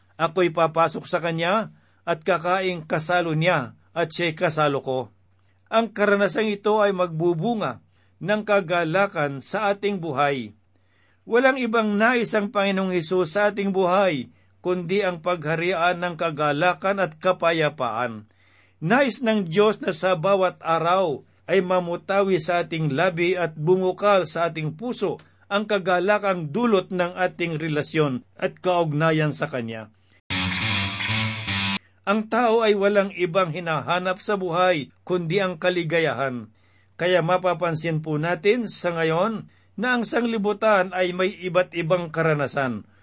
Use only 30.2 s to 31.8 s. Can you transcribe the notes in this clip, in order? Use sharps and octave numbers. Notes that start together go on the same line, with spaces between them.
F#2
A2
G2
A2
G2